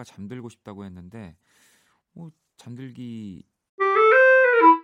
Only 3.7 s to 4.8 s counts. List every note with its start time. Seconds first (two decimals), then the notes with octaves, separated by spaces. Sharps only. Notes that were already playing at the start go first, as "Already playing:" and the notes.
3.80 G4
3.96 A4
4.12 C5
4.45 B4
4.53 A#4
4.61 E4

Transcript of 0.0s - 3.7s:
잠들고 싶다고 했는데 뭐 잠들기